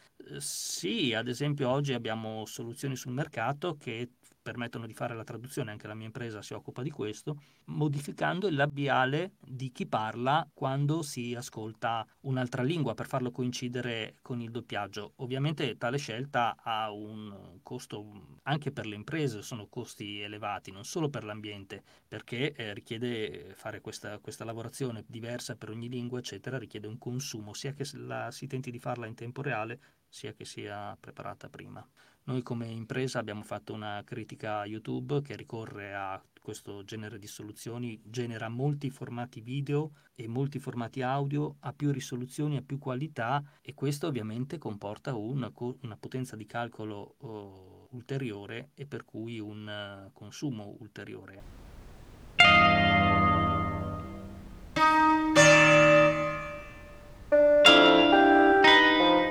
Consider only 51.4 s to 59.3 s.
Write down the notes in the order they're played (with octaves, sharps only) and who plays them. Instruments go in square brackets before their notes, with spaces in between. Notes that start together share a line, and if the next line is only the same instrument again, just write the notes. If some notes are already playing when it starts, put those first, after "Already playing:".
[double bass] E2 G2 [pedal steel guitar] D#5 F5
[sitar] D#4
A#2 D#3 D5
[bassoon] D4
[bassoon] F2 [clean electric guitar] D4 E4 F5
[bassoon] G4
[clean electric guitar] D#4 B4
[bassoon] F3